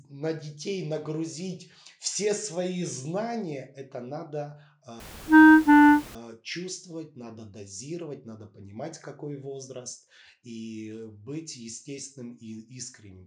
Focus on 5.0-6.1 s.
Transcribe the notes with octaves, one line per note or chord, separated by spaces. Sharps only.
D#4
D4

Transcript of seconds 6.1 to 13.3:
чувствовать, надо дозировать, надо понимать, какой возраст и быть естественным и искренним,